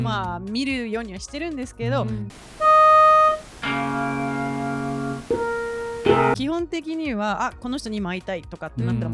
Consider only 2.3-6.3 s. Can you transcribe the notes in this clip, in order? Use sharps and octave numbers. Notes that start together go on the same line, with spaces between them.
D#5
C#3 A#3
A#4
C3 A3 G#4 A#4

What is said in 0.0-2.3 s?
まあ見るようにはしてるんですけど、うん。